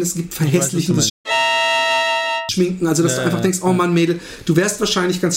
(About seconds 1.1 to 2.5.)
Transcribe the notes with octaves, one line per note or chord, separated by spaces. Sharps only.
E5 A#5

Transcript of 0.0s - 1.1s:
es gibt verhässlichendes.